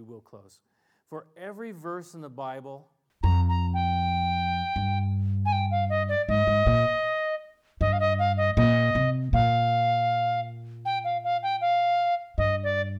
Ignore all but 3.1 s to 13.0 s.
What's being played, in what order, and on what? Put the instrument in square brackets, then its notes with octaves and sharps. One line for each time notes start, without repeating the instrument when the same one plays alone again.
[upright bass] F2 [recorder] A#5
[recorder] A#5
G5
[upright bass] G2
[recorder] G#5
G5
F5
D#5
D5
[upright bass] G#2 [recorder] D#5
[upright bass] G#2
A#2
[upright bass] G2 [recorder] D#5
[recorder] F5
D#5
F5
D#5
[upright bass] A#2 [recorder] D#5
[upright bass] C3
[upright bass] A#2 [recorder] F5
[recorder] G5
F5
F5
G5
F5
[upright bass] G2 [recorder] D#5
[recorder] D5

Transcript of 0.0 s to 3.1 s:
will close. For every verse in the Bible